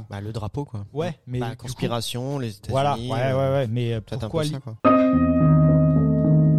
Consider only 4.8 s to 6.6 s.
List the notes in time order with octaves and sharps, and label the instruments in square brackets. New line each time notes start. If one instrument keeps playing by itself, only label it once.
[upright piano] C4 D#5 D#6
E2
D#3
C4
A3
D#3